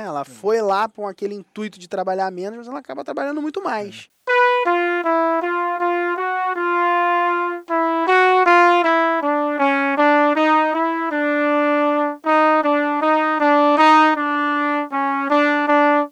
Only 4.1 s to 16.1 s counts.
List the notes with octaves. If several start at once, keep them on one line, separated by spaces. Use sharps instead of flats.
B4
F4
E4
F4
F4
F#4
F4
E4
F#4
F4
E4
D4
C#4
D4
D#4
E4
D4
D#4
D4
D#4
D4
D#4
D4
C#4
D4
D4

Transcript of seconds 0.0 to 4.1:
Ela Sim. foi lá com aquele intuito de trabalhar menos, mas ela acaba trabalhando muito mais.